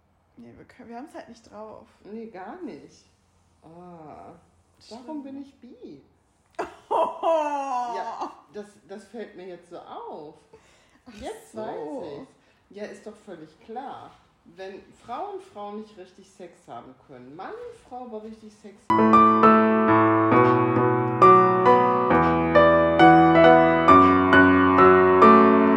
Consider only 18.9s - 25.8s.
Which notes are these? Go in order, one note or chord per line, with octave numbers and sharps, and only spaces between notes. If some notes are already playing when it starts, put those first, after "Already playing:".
Already playing: A2 B5
A3
D6
A3 E6
A2
B2
B2
F#3 D6
B3 B5
E2
E2 D5
E3 F#5
E5
B3 F#5
F#2 D6
F#2 F#6
F#3 E6
A3 D6